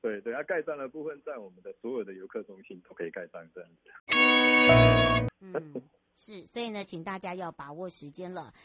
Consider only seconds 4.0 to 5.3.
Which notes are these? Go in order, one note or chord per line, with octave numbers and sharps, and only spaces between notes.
B3 D#4 C#5 C#7
A#1 E5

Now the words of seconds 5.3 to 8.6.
嗯，是，所以呢，请大家要把握时间了。